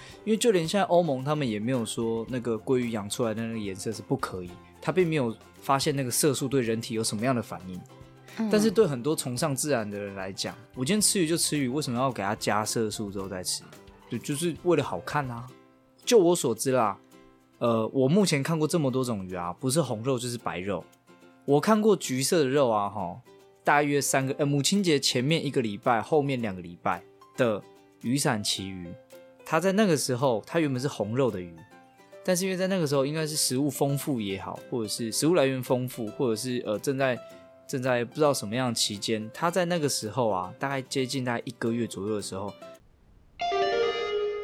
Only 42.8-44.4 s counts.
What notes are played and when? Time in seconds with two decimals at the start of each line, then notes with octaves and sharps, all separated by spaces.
43.41 F5
43.52 G4
43.62 D5
43.72 A#4
43.83 G#4